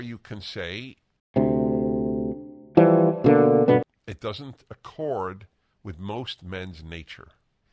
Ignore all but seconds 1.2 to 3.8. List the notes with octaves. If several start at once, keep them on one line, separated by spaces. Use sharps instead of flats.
D2 C3
E3 F3 G3
B2 D3 A#3
G1 B2 D3 B3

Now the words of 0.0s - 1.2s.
you can say